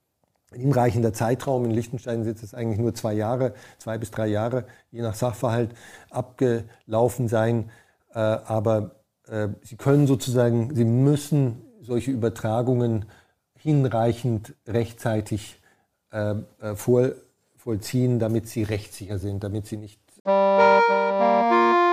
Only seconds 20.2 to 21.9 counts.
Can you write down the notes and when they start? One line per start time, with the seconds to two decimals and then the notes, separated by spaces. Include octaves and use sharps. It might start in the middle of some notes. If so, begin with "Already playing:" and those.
20.27 G3
20.58 A#4
20.89 G3
21.20 A#3
21.51 F4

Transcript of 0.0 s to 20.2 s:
ein hinreichender Zeitraum, in Liechtenstein sitzt es eigentlich nur zwei Jahre, zwei bis drei Jahre, je nach Sachverhalt, abgelaufen sein. aber sie können sozusagen, Sie müssen solche Übertragungen hinreichend rechtzeitig äh, äh, voll, vollziehen, damit sie rechtssicher sind, damit sie nicht